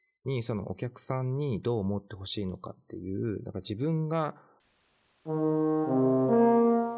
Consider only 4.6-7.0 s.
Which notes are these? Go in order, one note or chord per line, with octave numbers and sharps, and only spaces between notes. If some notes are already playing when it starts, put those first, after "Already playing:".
D#3
C3
A#3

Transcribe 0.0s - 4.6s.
に、そのお客さんにどう思ってほしいのかっていう、なんか自分が